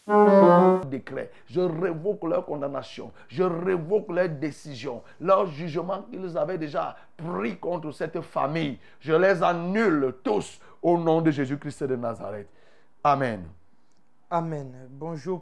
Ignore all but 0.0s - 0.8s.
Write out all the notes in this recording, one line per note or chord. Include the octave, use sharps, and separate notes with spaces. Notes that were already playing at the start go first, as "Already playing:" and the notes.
G#3
G3
F3
F#3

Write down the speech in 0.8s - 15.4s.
décrets. Je révoque leur condamnation. Je révoque leurs décisions. Leurs jugements qu'ils avaient déjà pris contre cette famille. Je les annule tous au nom de Jésus-Christ de Nazareth. Amen. Amen. Bonjour,